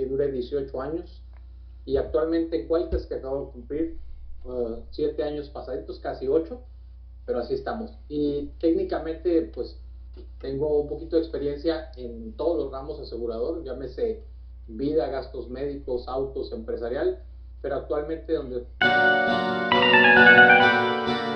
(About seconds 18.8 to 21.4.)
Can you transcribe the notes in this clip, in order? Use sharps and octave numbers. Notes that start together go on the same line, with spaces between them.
F#3 A#3 D4 F4 F#5
F#3 A#3 D4 F4
B2 F#3 A#3 D4 B5
A#5
A5
G#5
B2 F#3 A#3 D4 F#5
F#5
F#5
G5
A#3 D4 F#4 A4 B5
A#3 D4 F#4 A4